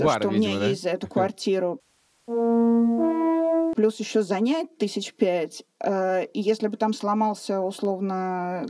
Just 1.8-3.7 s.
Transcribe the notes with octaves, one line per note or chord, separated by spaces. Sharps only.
A#3
E4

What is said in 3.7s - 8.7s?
Плюс еще занять тысяч пять. Э, И если бы там сломался, условно,